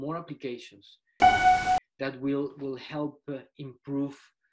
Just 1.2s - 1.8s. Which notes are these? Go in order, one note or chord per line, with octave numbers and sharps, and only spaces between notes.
F#5